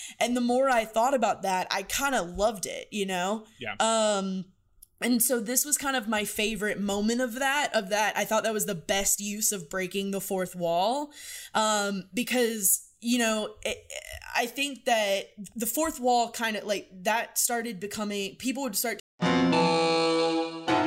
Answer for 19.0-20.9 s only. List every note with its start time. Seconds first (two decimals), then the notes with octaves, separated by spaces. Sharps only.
19.22 B2 F3 C4
19.52 E3 A5
20.68 F3 D#4 E4 F#5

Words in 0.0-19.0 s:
And the more i thought about that i kind of loved it you know? Yeah. Um and so this was kind of my favorite moment of that of that i thought that was the best use of breaking the fourth wall um because you know it, i think that the fourth wall kind of like that started becoming people would start